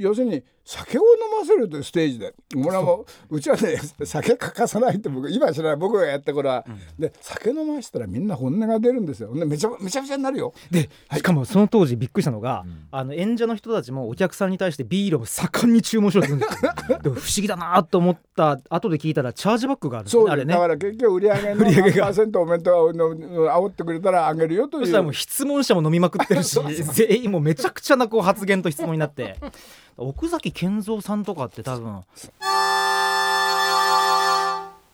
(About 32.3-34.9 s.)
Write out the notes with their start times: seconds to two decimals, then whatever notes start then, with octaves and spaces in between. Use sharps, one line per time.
32.43 F3 G4 A5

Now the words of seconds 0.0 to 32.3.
要するに酒を飲ませるというステージで俺はもう。うちはね酒欠かさないって僕今は知らない僕がやった頃は、で酒飲ませたらみんな本音が出るんですよ。でめちゃめちゃめちゃになるよ。でしかもその当時びっくりしたのが、あの演者の人たちもお客さんに対してビールを盛んに注文しろって言うんですよ。でも不思議だなと思った後で聞いたらチャージバックがあるんですそうねあれね。だから結局売り上げの 何パーセントお弁当をの煽ってくれたらあげるよという。そしたらもう質問者も飲みまくってるし全員もうめちゃくちゃなこう発言と質問になって奥崎健三さんとかって多分、